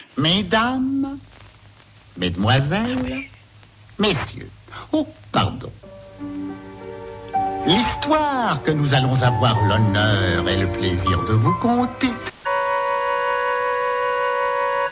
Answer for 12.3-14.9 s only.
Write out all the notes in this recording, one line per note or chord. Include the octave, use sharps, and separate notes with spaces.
B4 C#5 A#5